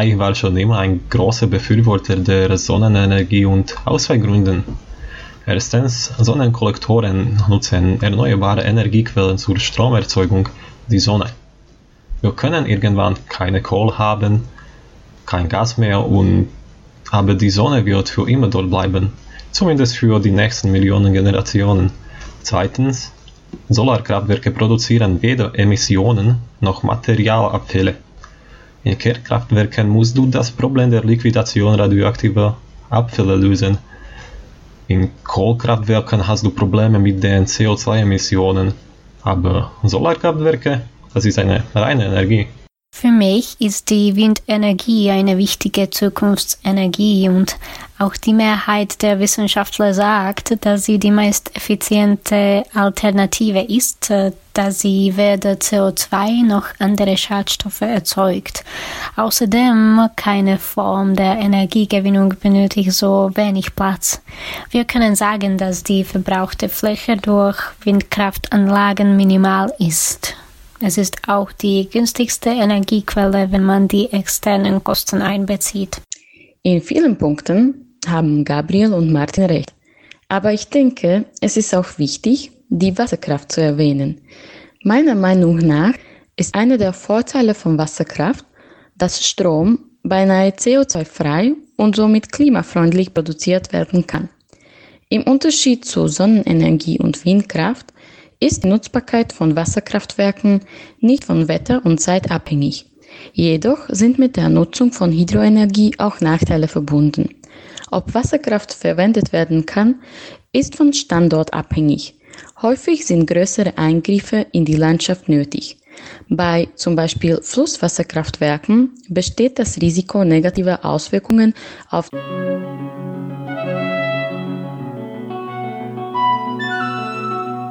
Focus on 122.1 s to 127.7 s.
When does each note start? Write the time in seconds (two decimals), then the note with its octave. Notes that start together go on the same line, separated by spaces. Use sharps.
122.13 C#3 C#5
122.29 F#3
122.47 C#3
122.64 C#4
122.79 C#3
122.97 F#3
123.14 C#3
123.30 C#4
123.47 C#3 F#5
123.55 E5
123.63 F#3 C#5
123.74 E5
123.80 C#3
123.97 C#4
124.13 C#3
124.30 F#3
124.47 C#3
124.64 C#4
124.80 B2
124.97 A3
125.14 B2
125.30 F#4
125.47 B2 F#5
125.63 A3
125.80 B2
125.97 F#4
126.14 B2 B5
126.30 A3
126.47 B2
126.59 F#4 A6
126.70 F#6
126.80 B2 E6
126.98 A3
127.14 B2
127.31 F#4
127.47 B2